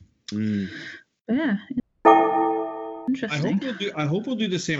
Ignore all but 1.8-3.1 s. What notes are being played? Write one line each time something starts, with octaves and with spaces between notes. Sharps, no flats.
E4 A4 E5 G5 A5 D6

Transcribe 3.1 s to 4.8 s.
I hope we'll do. I hope we'll do the same.